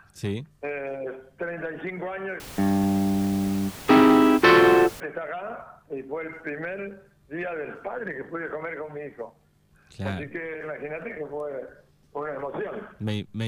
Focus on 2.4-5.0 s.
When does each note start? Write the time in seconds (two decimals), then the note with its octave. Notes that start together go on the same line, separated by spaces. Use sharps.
2.58 G2
3.89 C4 D#4 E4 G4 G#4
4.43 F4 F#4 A4 C5 D5 F#5